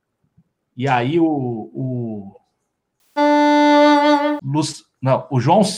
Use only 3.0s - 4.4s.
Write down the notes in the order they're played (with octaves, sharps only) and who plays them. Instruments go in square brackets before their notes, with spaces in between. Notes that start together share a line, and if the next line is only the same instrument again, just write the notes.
[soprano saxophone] D4